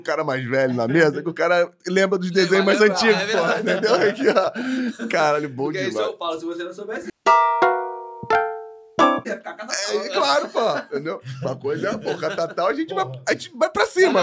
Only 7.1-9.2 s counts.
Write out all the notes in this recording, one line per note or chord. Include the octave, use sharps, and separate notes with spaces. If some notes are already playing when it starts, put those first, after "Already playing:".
A#4 E5 D6
F#4 B4 F5
A4 F5 G5
C4 D4 E4 C#5 D6